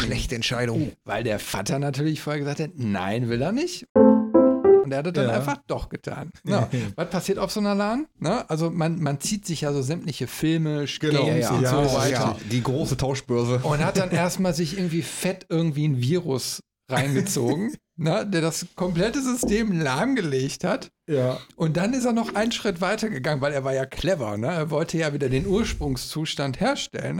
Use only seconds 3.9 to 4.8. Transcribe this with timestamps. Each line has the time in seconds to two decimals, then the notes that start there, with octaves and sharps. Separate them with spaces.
3.96 A3 C4
4.34 C4 E4
4.64 G4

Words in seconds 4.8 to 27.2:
Und er hat es dann Ja. einfach doch getan. Ja. Was passiert auf so einer LAN? Ne? Also man, man zieht sich ja so sämtliche Filme, Genau. Games Ja, und ja, so weiter. Ja, die große Tauschbörse. Und hat dann erstmal sich irgendwie fett irgendwie ein Virus reingezogen, ne, der das komplette System lahmgelegt hat. Ja. Und dann ist er noch einen Schritt weiter gegangen, weil er war ja clever. Ne? Er wollte ja wieder den Ursprungszustand herstellen.